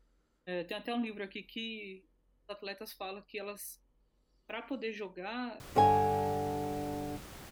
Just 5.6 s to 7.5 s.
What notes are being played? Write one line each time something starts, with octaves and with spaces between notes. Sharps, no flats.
G2 D3 C#5 G#5